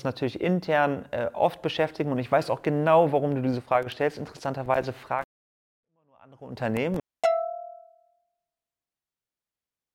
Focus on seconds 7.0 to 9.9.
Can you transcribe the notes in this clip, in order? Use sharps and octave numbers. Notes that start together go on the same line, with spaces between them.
E5 F5 E6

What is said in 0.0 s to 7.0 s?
natürlich intern äh, oft beschäftigen. Und ich weiß auch genau, warum du diese Frage stellst. Interessanterweise fragen immer nur andere Unternehmen.